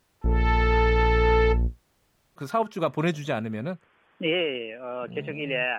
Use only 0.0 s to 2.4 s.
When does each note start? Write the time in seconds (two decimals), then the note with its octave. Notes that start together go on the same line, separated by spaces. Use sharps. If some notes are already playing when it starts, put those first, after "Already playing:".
0.24 A#1 A4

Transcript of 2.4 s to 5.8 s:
그 사업주가 보내주지 않으면은. 예, 어, 계속 음. 일해야